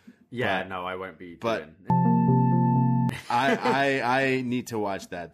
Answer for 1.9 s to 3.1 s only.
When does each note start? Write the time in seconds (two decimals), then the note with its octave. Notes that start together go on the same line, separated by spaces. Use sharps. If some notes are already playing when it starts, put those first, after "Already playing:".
Already playing: C3 F3 A5
2.05 A#3
2.28 C3
2.52 F3
2.75 C3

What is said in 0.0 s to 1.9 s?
Yeah, but- no, I won't be. But.